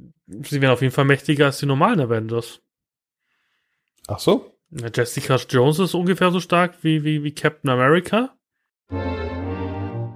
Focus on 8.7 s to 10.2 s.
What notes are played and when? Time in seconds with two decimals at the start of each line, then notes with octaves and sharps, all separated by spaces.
8.92 F#2 G#3 C#4 F4 A4 C5
9.04 F2
9.17 E2
9.30 F2
9.42 F#2 D#3 F#3 A#3 D4 G4
9.59 F#2
9.75 G2
9.93 A#2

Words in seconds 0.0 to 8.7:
sie werden auf jeden Fall mächtiger als die normalen Avengers. Ach so? Ja, Jessica Jones ist ungefähr so stark wie, wie, wie Captain America.